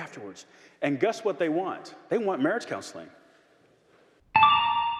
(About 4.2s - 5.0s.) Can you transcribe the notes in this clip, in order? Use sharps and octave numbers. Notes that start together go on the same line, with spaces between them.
A5
D6
A#5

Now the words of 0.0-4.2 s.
afterwards. And guess what they want? They want marriage counseling.